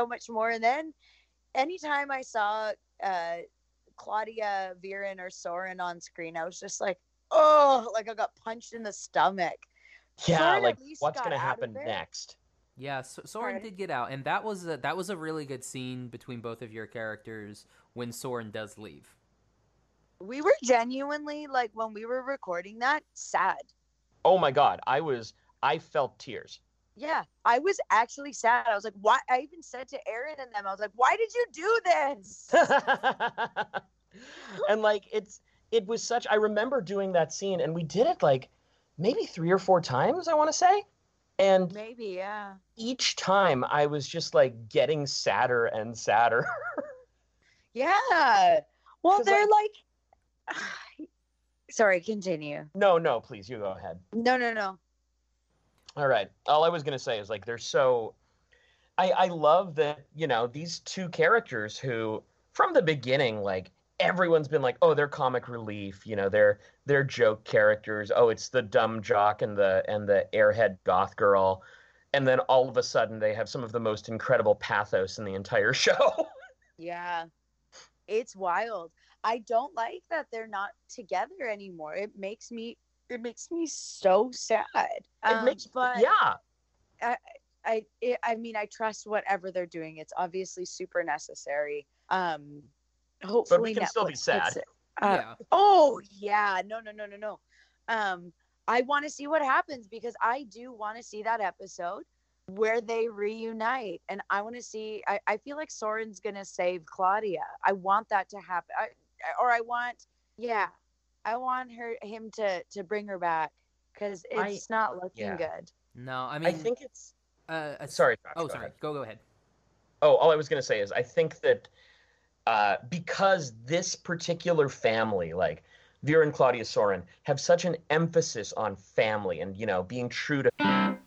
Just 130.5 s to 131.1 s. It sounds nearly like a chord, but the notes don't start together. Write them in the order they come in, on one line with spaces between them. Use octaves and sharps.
D4 G3 C4